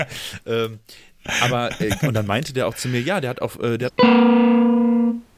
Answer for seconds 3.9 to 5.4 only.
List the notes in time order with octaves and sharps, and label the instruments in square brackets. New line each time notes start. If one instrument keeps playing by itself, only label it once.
[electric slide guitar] A#3 B4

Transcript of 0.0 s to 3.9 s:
Ähm, aber äh, und dann meinte der auch zu mir, ja, der hat auch, äh, der